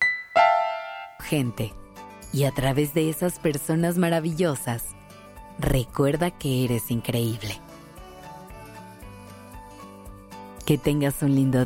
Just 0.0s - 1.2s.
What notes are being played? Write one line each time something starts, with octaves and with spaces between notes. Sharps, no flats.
B6
E5 F5 G5 A5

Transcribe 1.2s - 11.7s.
gente y a través de esas personas maravillosas, recuerda que eres increíble. Que tengas un lindo